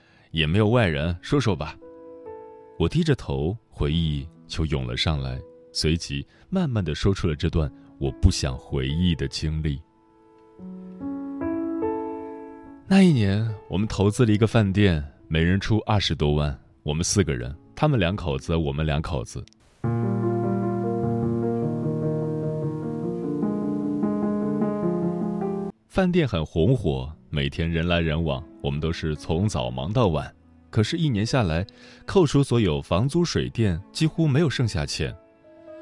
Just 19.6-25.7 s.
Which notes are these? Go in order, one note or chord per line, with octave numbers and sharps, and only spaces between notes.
A#2
G3
F4
G3
F4
A#3
A#2
A#2
A#3
D#3
D#3
D#3
D#4
D#3
D#3
A#3
F3
D3
G#3
D3
D3
G#3
G#3
D3
G#3
F3
F3
G#3
G4